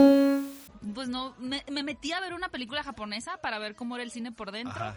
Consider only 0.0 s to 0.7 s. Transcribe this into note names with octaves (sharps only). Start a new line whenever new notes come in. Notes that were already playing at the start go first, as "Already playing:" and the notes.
Already playing: C#4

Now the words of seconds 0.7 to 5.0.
Pues no, me, me metí a ver una película japonesa para ver cómo era el cine por dentro, Ajá.